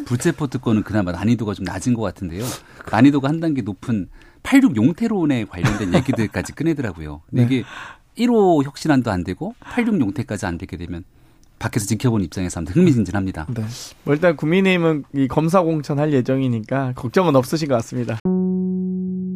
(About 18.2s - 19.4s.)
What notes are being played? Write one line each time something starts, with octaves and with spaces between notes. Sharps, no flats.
F#3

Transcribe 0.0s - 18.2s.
불체포 특권은 그나마 난이도가 좀 낮은 것 같은데요. 난이도가 한 단계 높은 86 용태론에 관련된 얘기들까지 꺼내더라고요. 근데 네. 이게 1호 혁신안도 안 되고 86 용태까지 안 되게 되면 밖에서 지켜본 입장에서 아무튼 흥미진진합니다. 네. 뭐 일단 국민의힘은 이 검사 공천 할 예정이니까 걱정은 없으신 것 같습니다.